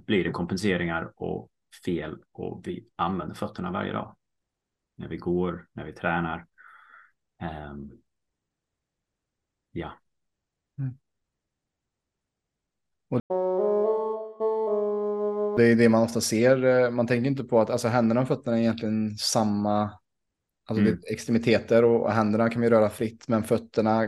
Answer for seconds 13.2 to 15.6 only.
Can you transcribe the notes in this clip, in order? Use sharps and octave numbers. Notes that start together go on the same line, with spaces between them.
F#3
G#3
A3
A3
G#3